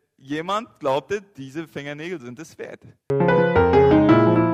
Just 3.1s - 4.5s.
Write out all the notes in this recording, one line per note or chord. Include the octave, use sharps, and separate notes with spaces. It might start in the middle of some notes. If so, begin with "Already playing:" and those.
Already playing: C#3
F3
B4
F3
F2 A#4
C#3 G#4
G#3 D#4
A#2 E4
F3
E4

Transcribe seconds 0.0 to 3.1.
jemand glaubte, diese Fingernägel sind es wert.